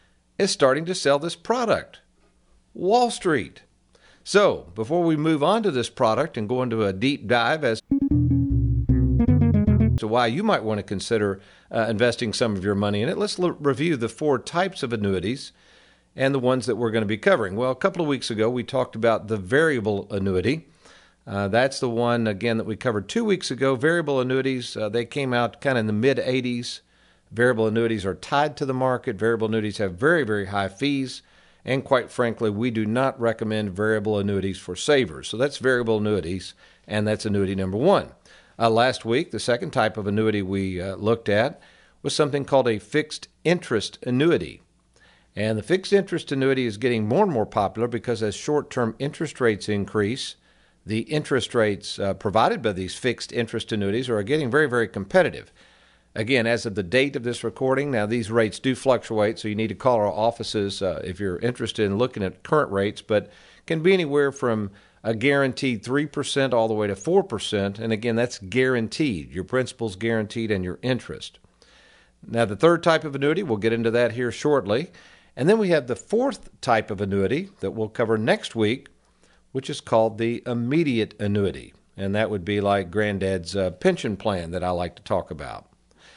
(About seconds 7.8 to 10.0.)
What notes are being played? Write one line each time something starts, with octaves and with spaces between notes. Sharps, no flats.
C#4
C#4
E2 B2 D4
C#4
C2 A#2
C2 B2 C4
A#3
F#2 D3 B3
A#3
G#3
E2 B2 G#3
A3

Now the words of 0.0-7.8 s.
is starting to sell this product? Wall Street. So, before we move on to this product and go into a deep dive as